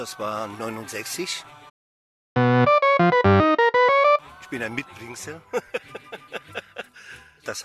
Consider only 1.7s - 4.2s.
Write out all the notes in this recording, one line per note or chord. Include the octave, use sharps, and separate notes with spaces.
B2
D5
C#5
F3
B4
G2
D#4
A#4
B4
C#5
D5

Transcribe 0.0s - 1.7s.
das war 69.